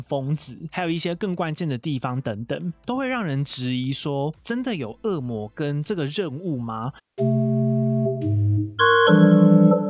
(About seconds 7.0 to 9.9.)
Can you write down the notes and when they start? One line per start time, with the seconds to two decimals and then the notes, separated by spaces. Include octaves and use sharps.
7.20 C3 A3
8.23 G#2
8.79 A#4 C6 C#6 F#6 G#6
9.08 E3 F3 G3 D4 A4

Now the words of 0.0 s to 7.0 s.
疯子，还有一些更关键的地方等等，都会让人质疑说：真的有恶魔跟这个任务吗？